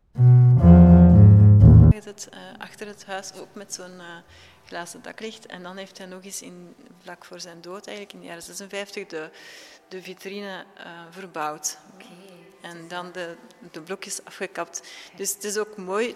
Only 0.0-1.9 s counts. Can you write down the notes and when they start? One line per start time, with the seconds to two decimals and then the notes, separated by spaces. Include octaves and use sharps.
0.16 B2
0.60 E2 F3
1.10 G#2
1.61 A1 D#2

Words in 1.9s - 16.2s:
gezet uh, achter het huis, ook met zo'n glazen daklicht. En dan heeft hij nog eens in, vlak voor zijn dood, eigenlijk in de jaren 56, de, de vitrine verbouwd. Okay. En dan de, de blokjes afgekapt. Dus het is ook mooi